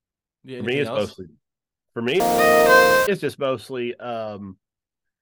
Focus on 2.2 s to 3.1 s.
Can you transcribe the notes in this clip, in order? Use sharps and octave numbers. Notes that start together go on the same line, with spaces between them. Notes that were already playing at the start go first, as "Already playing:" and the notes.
Already playing: F2 D#3 A#3
D#5
C5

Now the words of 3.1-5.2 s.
It's just mostly, um,